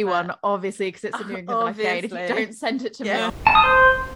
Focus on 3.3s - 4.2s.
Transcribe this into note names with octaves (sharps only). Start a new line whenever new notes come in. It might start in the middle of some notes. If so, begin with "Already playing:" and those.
A5
D#6
C5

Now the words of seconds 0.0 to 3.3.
one obviously because it's a new england IPA if you don't send it to me Yeah.